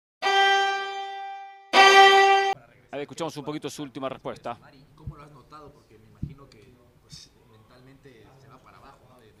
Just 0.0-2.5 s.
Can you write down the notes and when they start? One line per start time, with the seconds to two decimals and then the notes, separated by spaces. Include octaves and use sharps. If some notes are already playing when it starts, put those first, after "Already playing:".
0.23 G4
1.73 G4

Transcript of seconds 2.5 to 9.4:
A ver, escuchamos un poquito su última respuesta. ¿Cómo lo has notado? Porque me imagino que se va para abajo,